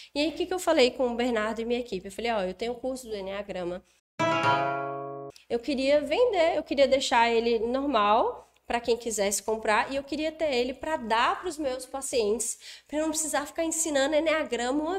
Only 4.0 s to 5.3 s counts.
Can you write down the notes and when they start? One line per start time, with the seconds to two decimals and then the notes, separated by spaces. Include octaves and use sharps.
4.19 E4
4.31 C#4
4.43 C#3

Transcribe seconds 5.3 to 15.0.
eu queria vender, eu queria deixar ele normal para quem quisesse comprar e eu queria ter ele para dar para os meus pacientes, para não precisar ficar ensinando Enneagrama uma